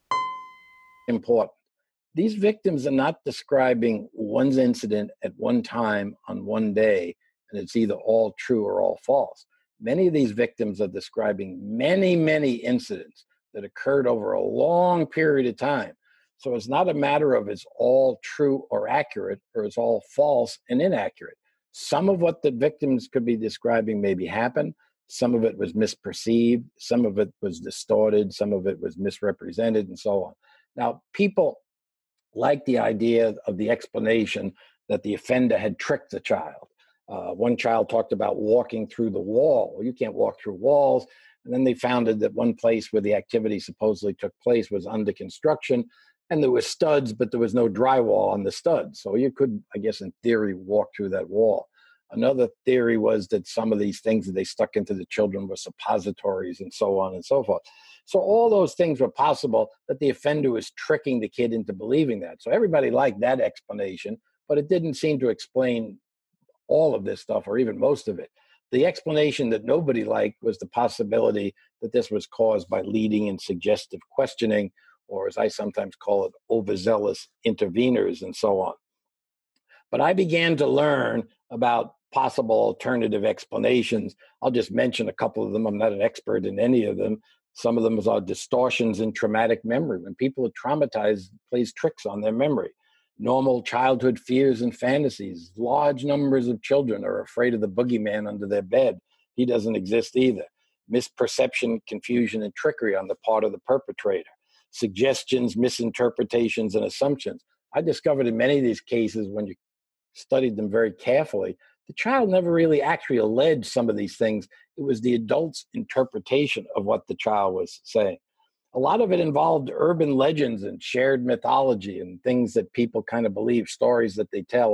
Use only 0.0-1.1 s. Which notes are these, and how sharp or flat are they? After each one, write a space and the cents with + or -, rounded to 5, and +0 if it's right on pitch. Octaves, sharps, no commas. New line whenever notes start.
C6 -35